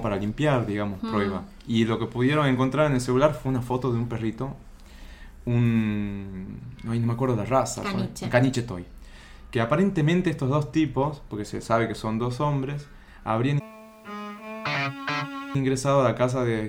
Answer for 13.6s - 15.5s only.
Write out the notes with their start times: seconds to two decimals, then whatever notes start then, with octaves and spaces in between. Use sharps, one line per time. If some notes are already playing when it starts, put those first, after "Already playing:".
Already playing: A3
14.05 G#3
14.41 A3
14.66 D3
14.74 C#3 C#4
15.09 D3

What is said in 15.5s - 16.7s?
ingresado a la casa de